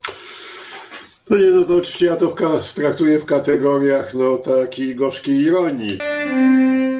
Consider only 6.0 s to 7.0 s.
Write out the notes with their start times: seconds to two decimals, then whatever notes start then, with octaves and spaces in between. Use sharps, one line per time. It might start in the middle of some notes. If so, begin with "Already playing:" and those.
Already playing: D4
6.29 C4